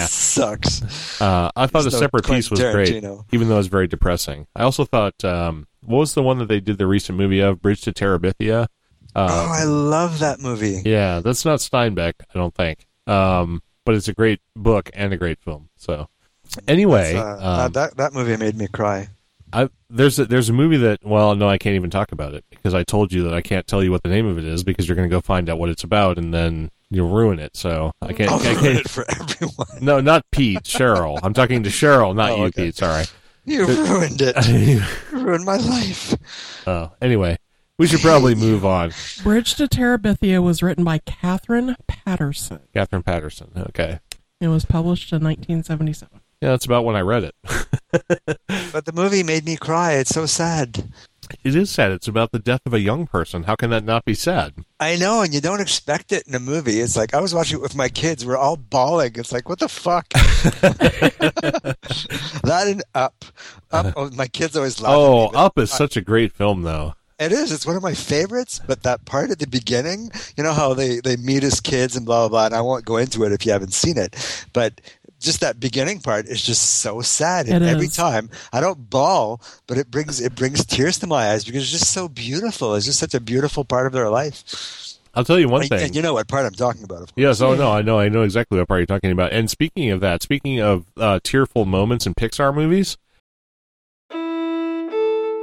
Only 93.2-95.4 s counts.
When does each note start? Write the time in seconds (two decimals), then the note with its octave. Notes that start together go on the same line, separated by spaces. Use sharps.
94.11 E4
94.90 A4